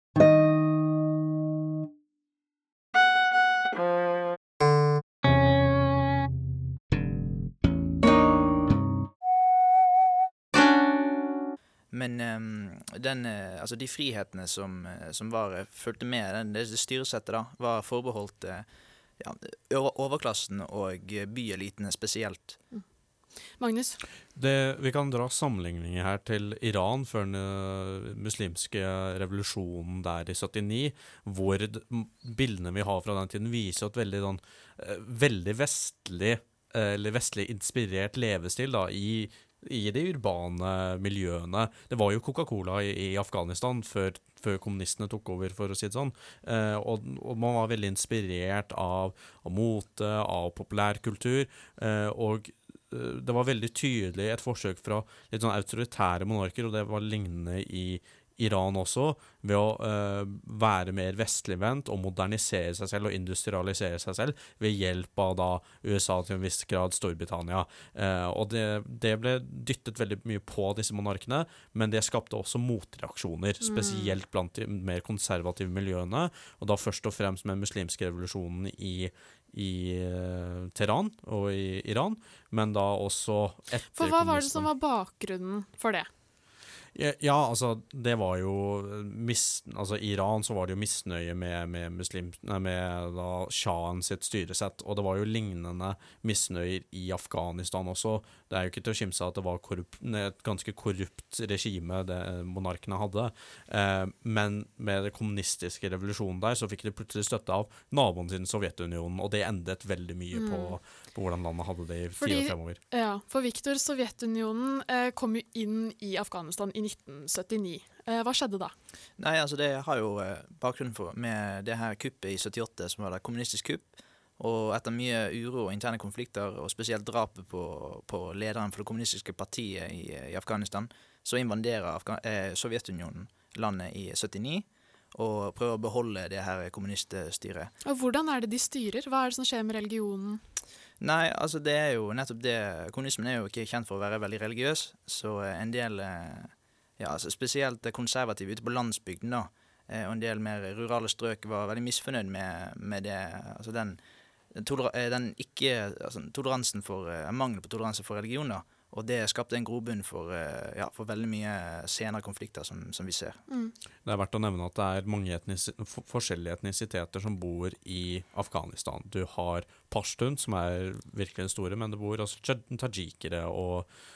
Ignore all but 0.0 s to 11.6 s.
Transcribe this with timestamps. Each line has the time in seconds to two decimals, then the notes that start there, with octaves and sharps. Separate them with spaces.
0.16 D#3 D#5
2.95 F#5
3.33 F#5
3.77 F3
4.61 D3
5.24 E2 C3 C#4
6.92 F1 G2 D3
7.64 A1 E2 C#4
8.03 A#3 D4 D#4 C#5 G5
8.69 D2 G2 C3
9.23 F#5
10.54 C#4 D4 F#4 D5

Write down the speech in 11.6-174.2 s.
Men den, altså de frihetene som, som var, fulgte med den, det styresettet, da, var forbeholdt ja, overklassen og byelitene spesielt. Mm. Magnus? Det, vi kan dra sammenligninger her til Iran før den uh, muslimske revolusjonen der i 79, hvor bildene vi har fra den tiden, viser et veldig, sånn, uh, veldig vestlig uh, eller vestlig inspirert levestil da, i, i de urbane miljøene. Det var jo Coca-Cola i, i, Afghanistan før, før, kommunistene tok over, for å si det sånn. Eh, og, og, man var veldig inspirert av, av mote, av populærkultur. Eh, og det var veldig tydelig et forsøk fra litt sånn autoritære monarker, og det var lignende i, Iran også, ved å uh, være mer vestligvendt og modernisere seg selv og industrialisere seg selv ved hjelp av da USA til en viss grad Storbritannia. Uh, og det, det, ble dyttet veldig mye på disse monarkene, men det skapte også motreaksjoner, Mm. spesielt blant de mer konservative miljøene, og da først og fremst med muslimske revolusjonen i i uh, Teheran og i Iran, men da også etter For hva var det som var bakgrunnen for det? Ja, altså, det var jo mis, Altså, i Iran så var det jo misnøye med, med, muslim, med da sjahen sitt styresett, og det var jo lignende misnøyer i Afghanistan også. Det er jo ikke til å kimse av at det var korrupt, et ganske korrupt regime det monarkene hadde, eh, men med den kommunistiske revolusjonen der, så fikk de plutselig støtte av naboen sin, Sovjetunionen, og det endret veldig mye Mm. på, på hvordan landet hadde det i Fordi- tida fremover. Ja, for Viktor, Sovjetunionen eh, kom jo inn i Afghanistan i 1979. Eh, hva skjedde da? Nei, altså det har jo eh, bakgrunn for med det her kuppet i 78, som var det kommunistisk kupp. Og etter mye uro og interne konflikter, og spesielt drapet på, på lederen for det kommunistiske partiet i, i Afghanistan, så invaderer Afgan eh, Sovjetunionen landet i 79 og prøver å beholde det her kommuniststyret. Og hvordan er det de styrer? Hva er det som skjer med religionen? Nei, altså det er jo nettopp det Kommunismen er jo ikke kjent for å være veldig religiøs, så eh, en del eh, ja, altså Spesielt konservative ute på landsbygden da, eh, og en del mer rurale strøk var veldig misfornøyd med, med det Altså den, den, eh, den ikke altså toleransen for eh, Mangel på toleranse for religioner. Og det skapte en grobunn for, eh, ja, for veldig mye senere konflikter som, som vi ser. Det er verdt å nevne at det er mange etnis forskjellige etnisiteter som bor i Afghanistan. Du har pashtun, som er virkelig den store, men det bor også tja- tajikere og,